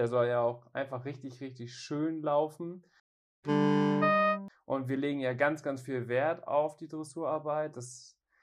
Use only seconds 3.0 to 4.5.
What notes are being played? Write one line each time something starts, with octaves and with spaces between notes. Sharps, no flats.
D3 G3
D#5